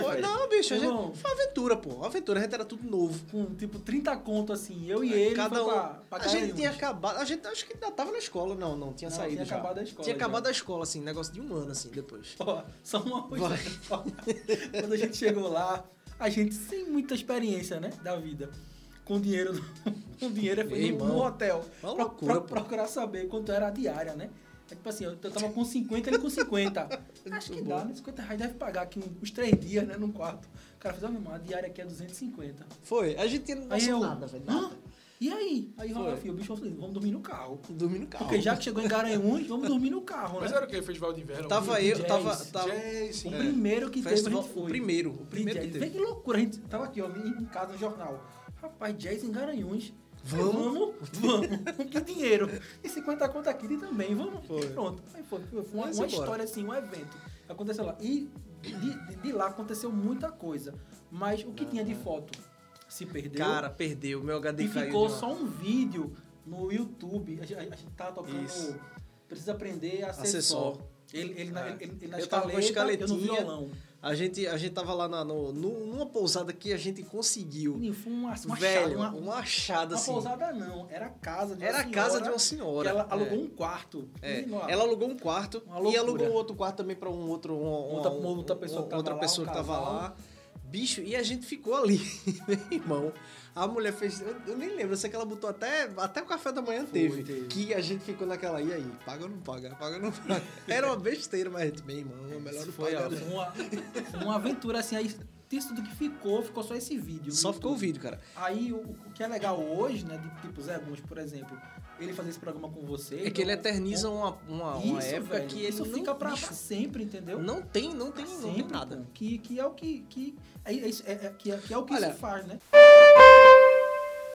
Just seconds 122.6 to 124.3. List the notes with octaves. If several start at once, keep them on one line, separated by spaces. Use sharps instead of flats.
D5
C5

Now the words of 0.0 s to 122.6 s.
Foi, não, bicho, a Irmão, gente, foi aventura, pô. Uma aventura, a gente era tudo novo. com tipo 30 conto assim, eu e ele Cada foi um. pra, pra a gente tinha acabado. A gente acho que ainda tava na escola. Não, não, tinha Não, saído tinha já. acabado a escola Tinha já. acabado a escola, assim, negócio de um ano, assim, depois. Ó, só uma coisa. Quando a gente chegou lá, a gente sem muita experiência, né, da vida. Com dinheiro, com dinheiro foi Ei, no, hotel. uma pra, loucura, pô. procurar saber quanto era a diária, né? É tipo assim, eu tava com 50, ele com 50. Acho que dá, né? 50 reais deve pagar aqui uns três dias, né? Num quarto. O cara fez, ó, meu irmão, a diária aqui é 250. Foi. A gente tinha Aí noção eu, nada, velho. "Hã? E aí? Aí Foi. o Rafael, o bicho falou assim, vamos dormir no carro. Dormi no carro. Porque já que chegou em Garanhuns, vamos dormir no carro, Mas né? era o quê? Festival de inverno? Tava eu, jazz, tava. tava Jazz, O sim. primeiro que Festival- teve, a gente foi. o primeiro, o primeiro que teve. Vê que loucura, a gente tava aqui, ó, em casa no jornal. Rapaz, jazz em Garanhuns. Vamos? Vamos, vamos. Que dinheiro. E 50 conto aqui também, vamos. Foi. E pronto. Aí foi, foi uma, uma história assim, um evento. Aconteceu lá. E de, de- de lá aconteceu muita coisa. Mas o que tinha de foto se perdeu. Cara, perdeu. Meu HD e caiu. ficou de uma- só um vídeo no YouTube. A gente, a gente tava tocando. Isso. Precisa aprender a ser Acessor. só. Ele, ele, na, É. ele, ele na Eu tava com a escaleta, eu no escaletinha. violão. A gente, a gente tava lá na, no, nu- numa pousada que a gente conseguiu. Foi uma, uma Velho, achada, uma, achada uma assim. pousada não, era a casa de uma Era a senhora casa de uma senhora. que ela alugou é. um quarto. É, ela alugou um quarto Uma e alugou outro quarto também pra um outro um, Outra- um- uma outra pessoa que tava outra lá, pessoa um que tava lá. Bicho, e a gente ficou ali, meu irmão. A mulher fez. Eu, eu nem lembro, eu sei que ela botou até, até o café da manhã teve, teve. Que a gente ficou naquela. E aí? Paga ou não paga? Paga ou não paga? Era uma besteira, mas a gente, meu irmão, é melhor não foi, ó, pagar. foi não. uma, foi uma aventura assim, aí disso tudo que ficou, ficou só esse vídeo. Só ficou o vídeo, cara. Aí o, o que é legal hoje, né, de tipo Zé Guns, por exemplo, ele fazer esse programa com você. É que ele então, eterniza uma, uma, uma isso, época velho, que ele isso não, fica pra, bicho, pra sempre, entendeu? não tem, não tem, Pra não tem sempre, nada. pô. Que, que é o que. que é, é, é- é- que é, que é o que Olha, isso faz, né?